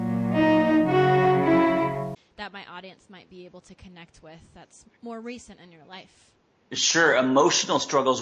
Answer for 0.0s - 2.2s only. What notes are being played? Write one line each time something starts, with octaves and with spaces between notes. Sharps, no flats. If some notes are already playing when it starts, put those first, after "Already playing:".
Already playing: A#2 F#3
D#4
C#3 F#3 F#4
E4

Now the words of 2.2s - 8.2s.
that my audience might be able to connect with that's more recent in your life? Sure. Emotional struggles.